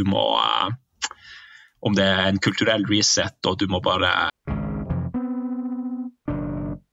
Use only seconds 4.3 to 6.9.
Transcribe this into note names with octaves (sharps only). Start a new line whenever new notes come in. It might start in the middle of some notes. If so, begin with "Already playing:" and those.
G#1 C#2 G#2 C#3
F2 C3 E3 F3
B3 C4
F#1 B2 D#3 D4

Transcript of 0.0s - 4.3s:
må eh, Om det er en kulturell reset, og du må bare